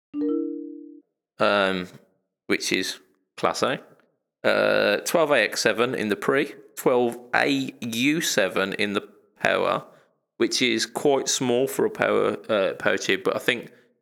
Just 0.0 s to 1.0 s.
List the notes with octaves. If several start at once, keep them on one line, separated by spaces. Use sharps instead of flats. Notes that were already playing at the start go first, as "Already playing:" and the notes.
D4
A#4
E4